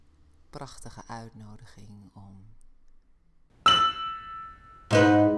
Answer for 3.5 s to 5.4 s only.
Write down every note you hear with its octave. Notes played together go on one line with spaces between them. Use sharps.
E6 F#7
G#2 D#4 B4